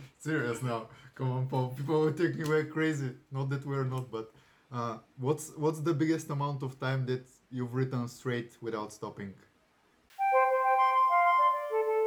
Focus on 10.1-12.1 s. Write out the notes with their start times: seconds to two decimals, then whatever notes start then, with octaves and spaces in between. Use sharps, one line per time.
10.19 G5
10.33 C5
10.49 C5
10.64 G5
10.78 C6
10.93 C6
11.09 F5
11.25 C6
11.39 D5
11.53 D5
11.70 A4
11.84 A4